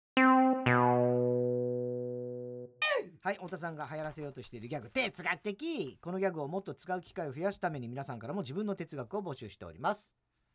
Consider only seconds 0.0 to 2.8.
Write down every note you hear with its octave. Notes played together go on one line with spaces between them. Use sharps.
C4
B2